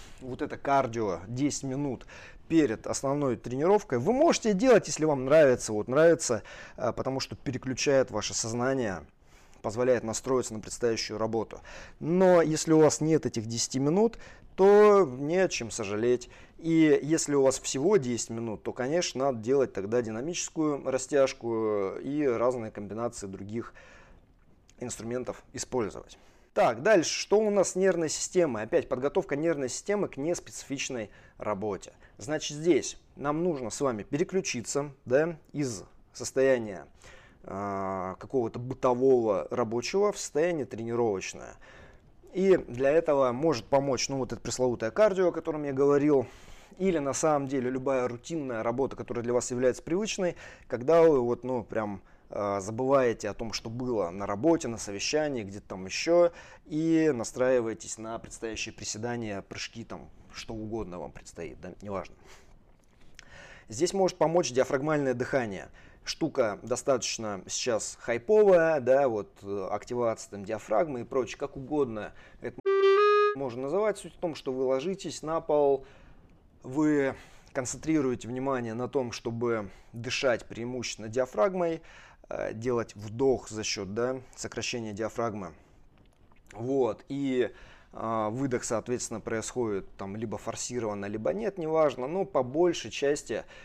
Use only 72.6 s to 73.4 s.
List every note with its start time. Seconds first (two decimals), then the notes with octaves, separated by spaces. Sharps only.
72.66 G4
72.81 G4
72.97 G#4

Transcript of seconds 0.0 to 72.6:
вот это кардио 10 минут перед основной тренировкой вы можете делать, если вам нравится. Вот нравится, а, потому что переключает ваше сознание позволяет настроиться на предстоящую работу. Но если у вас нет этих 10 минут, то не о чем сожалеть. И если у вас всего 10 минут, то, конечно, надо делать тогда динамическую растяжку и разные комбинации других инструментов использовать. Так, дальше, что у нас с нервной системой? Опять подготовка нервной системы к неспецифичной работе. Значит, здесь нам нужно с вами переключиться да, из состояния э, какого-то бытового рабочего в состояние тренировочное. И для этого может помочь, ну, вот это пресловутое кардио, о котором я говорил, или на самом деле любая рутинная работа, которая для вас является привычной, когда вы вот, ну, прям забываете о том, что было на работе, на совещании, где-то там еще, и настраиваетесь на предстоящие приседания, прыжки, там, что угодно вам предстоит, да, неважно. Здесь может помочь диафрагмальное дыхание. Штука достаточно сейчас хайповая, да, вот э, активация там, диафрагмы и прочее, как угодно это